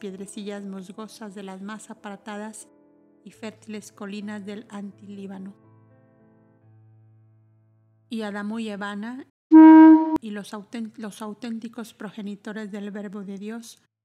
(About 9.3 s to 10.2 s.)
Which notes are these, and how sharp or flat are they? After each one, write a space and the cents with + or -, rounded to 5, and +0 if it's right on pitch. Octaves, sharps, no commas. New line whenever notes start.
D#4 +35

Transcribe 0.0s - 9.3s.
piedrecillas musgosas de las más apartadas y fértiles colinas del Antilíbano. Y Adamú y Evana